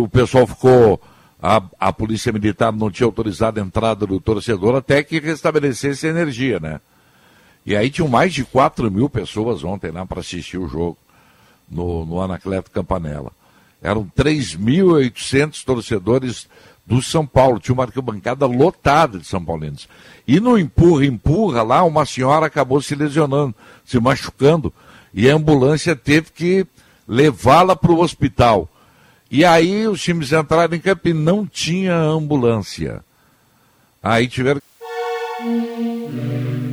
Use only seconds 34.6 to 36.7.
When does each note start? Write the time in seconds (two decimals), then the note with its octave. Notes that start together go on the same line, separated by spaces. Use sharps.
34.79 A#4 F#5 A5 C#6
35.38 A#3
36.04 B2 D3